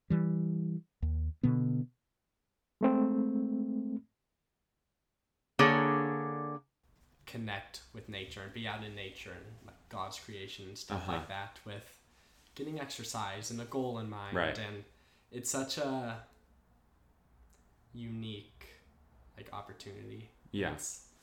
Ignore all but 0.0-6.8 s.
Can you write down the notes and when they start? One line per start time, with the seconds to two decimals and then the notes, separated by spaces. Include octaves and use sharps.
0.10 E3 G3
1.02 D#2
1.43 B2 D3 B3
2.81 G#3 A3 C4
5.59 D3 A#3 D4 G#4 C#5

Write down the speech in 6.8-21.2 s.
connect with nature and be out in nature and like God's creation and stuff Uh-huh. like that with getting exercise and a goal in mind. Right. And it's such a unique like opportunity. Yeah.